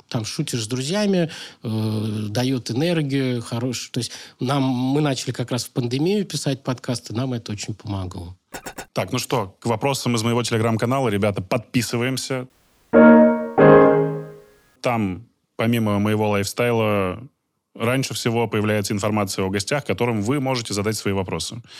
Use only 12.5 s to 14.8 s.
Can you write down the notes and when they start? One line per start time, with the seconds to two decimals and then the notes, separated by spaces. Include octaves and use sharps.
12.93 A#3 D#4 A#4 C#5
13.58 D#3 G#3 C#4 G#4 C5